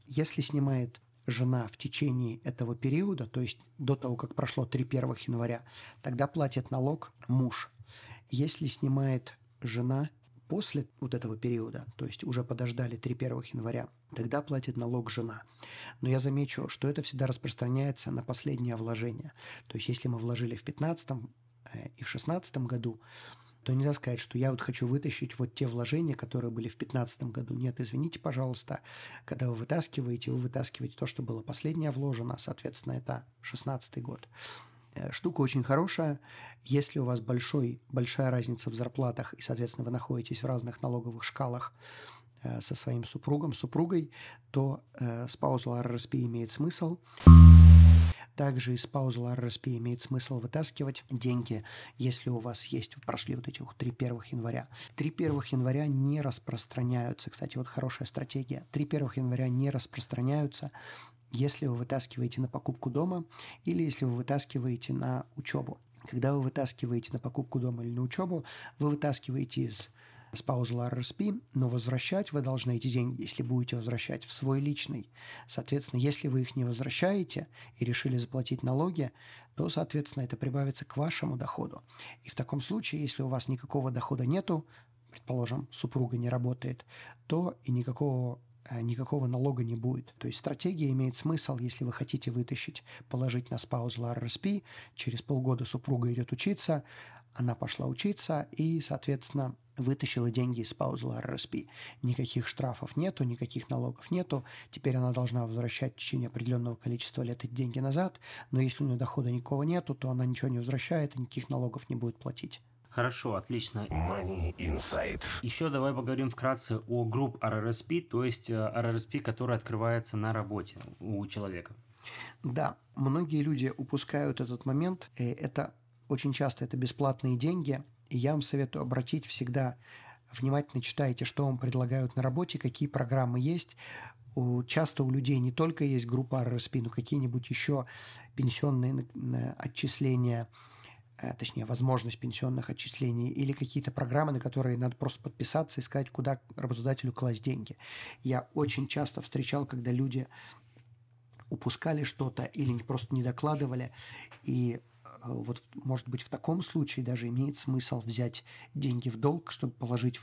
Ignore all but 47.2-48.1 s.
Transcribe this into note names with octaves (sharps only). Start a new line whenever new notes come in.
E2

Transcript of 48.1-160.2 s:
Также из spousal RRSP имеет смысл вытаскивать деньги, если у вас есть, прошли вот эти три первых января. Три первых января не распространяются. Кстати, вот хорошая стратегия. Три первых января не распространяются если вы вытаскиваете на покупку дома или если вы вытаскиваете на учебу. Когда вы вытаскиваете на покупку дома или на учебу, вы вытаскиваете из spousal RRSP, но возвращать вы должны эти деньги, если будете возвращать в свой личный. Соответственно, если вы их не возвращаете и решили заплатить налоги, то, соответственно, это прибавится к вашему доходу. И в таком случае, если у вас никакого дохода нету, предположим, супруга не работает, то и никакого Э, никакого налога не будет. То есть стратегия имеет смысл, если вы хотите вытащить, положить на спаузу RRSP, через полгода супруга идет учиться, она пошла учиться и, соответственно, вытащила деньги из спаузла RRSP. Никаких штрафов нету, никаких налогов нету. Теперь она должна возвращать в течение определенного количества лет эти деньги назад, но если у нее дохода никого нету, то она ничего не возвращает и никаких налогов не будет платить. Хорошо, отлично. Money Insight. Еще давай поговорим вкратце о групп RRSP, то есть э, RRSP, который открывается на работе у человека. Да, многие люди упускают этот момент. Э, это очень часто это бесплатные деньги. И я вам советую обратить всегда внимательно читайте, что вам предлагают на работе, какие программы есть. У, часто у людей не только есть группа RRSP, но какие-нибудь еще пенсионные э, отчисления– Э, точнее, возможность пенсионных отчислений или какие-то программы, на которые надо просто подписаться и сказать, куда работодателю класть деньги. Я очень часто встречал, когда люди упускали что-то или просто не докладывали, и вот, может быть, в таком случае даже имеет смысл взять деньги в долг, чтобы положить